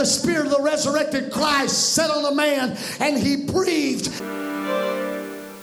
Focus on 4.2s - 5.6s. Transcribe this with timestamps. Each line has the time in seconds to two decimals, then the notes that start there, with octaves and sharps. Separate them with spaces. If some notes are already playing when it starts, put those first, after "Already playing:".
Already playing: E3 G3 A#3 D4
4.65 C5 D5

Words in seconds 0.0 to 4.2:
spirit of the resurrected Christ set on a man, and he breathed